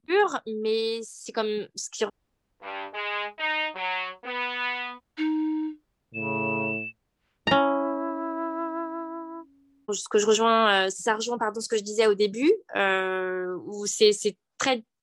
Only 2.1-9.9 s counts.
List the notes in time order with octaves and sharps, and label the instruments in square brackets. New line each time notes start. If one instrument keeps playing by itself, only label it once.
[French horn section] G2
G#3
D#4
F#3
B3
[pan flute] D#4
[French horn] A2 [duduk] C#3 [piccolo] E7
[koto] C#4 A#5 [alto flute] E4